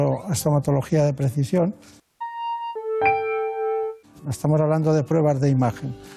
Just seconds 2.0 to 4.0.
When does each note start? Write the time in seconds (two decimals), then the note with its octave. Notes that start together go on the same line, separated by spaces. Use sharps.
2.20 A#5
2.75 A4
3.01 G5 D7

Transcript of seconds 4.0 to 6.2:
Estamos hablando de pruebas de imagen.